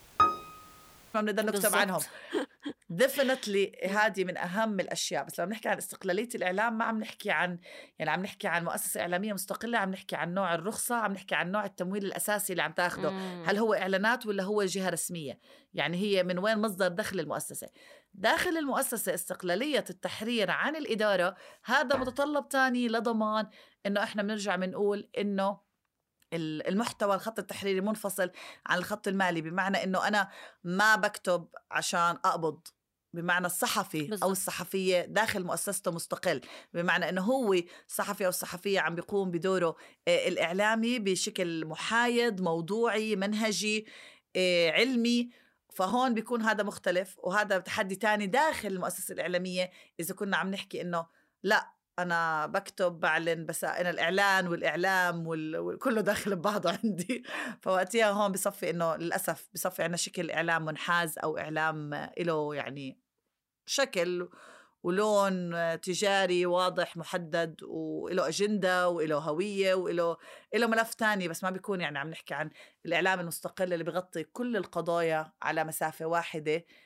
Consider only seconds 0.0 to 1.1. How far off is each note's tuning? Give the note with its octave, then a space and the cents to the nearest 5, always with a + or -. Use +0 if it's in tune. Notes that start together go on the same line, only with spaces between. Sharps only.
D#6 +10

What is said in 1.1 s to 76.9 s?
ما بنقدر نكتب عنهم. ديفنتلي هذه من أهم الأشياء. بس لما نحكي عن استقلالية الإعلام ما عم نحكي عن يعني عم نحكي عن مؤسسة إعلامية مستقلة عم نحكي عن نوع الرخصة عم نحكي عن نوع التمويل الأساسي اللي عم تاخده. هل هو إعلانات ولا هو جهة رسمية؟ يعني هي من وين مصدر دخل المؤسسة؟ داخل المؤسسة استقلالية التحرير عن الإدارة هذا متطلب ثاني لضمان إنه إحنا بنرجع بنقول إنه المحتوى الخط التحريري منفصل عن الخط المالي بمعنى إنه أنا ما بكتب عشان أقبض بمعنى الصحفي بالزبط. أو الصحفية داخل مؤسسته مستقل بمعنى إنه هو صحفي أو الصحفية عم بيقوم بدوره آه، الإعلامي بشكل محايد موضوعي منهجي آه، علمي فهون بيكون هذا مختلف وهذا تحدي تاني داخل المؤسسة الإعلامية إذا كنا عم نحكي إنه لا أنا بكتب بعلن بس أنا الإعلان والإعلام وال... وكله داخل ببعضه عندي. فوقتها هون بصفي إنه للأسف بصفي عنا شكل إعلام منحاز أو إعلام له يعني شكل ولون تجاري واضح محدد وله أجندة وله هوية وله له ملف تاني بس ما بيكون يعني عم نحكي عن الإعلام المستقل اللي بغطي كل القضايا على مسافة واحدة